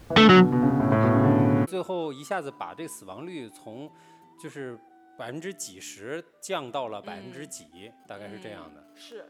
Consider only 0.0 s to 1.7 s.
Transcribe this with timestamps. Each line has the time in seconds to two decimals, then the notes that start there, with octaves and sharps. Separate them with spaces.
0.10 E3
0.17 D3 A3
0.29 F#3
0.36 B2
0.52 B2
0.62 C#3
0.70 B2
0.80 A2
0.92 A2
1.03 B2
1.13 C#3
1.24 D3